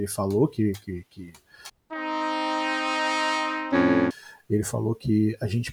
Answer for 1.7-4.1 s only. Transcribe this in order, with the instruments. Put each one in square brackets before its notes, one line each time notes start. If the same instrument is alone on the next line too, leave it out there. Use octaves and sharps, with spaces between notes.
[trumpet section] C4 D#4
[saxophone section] F2 A2 C#4